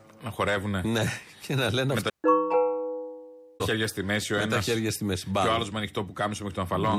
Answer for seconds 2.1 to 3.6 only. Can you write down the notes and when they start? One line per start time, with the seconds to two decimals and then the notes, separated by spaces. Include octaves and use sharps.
2.24 D#4 B4 A#5 C#6
2.50 B4 F#5 G#5 A#5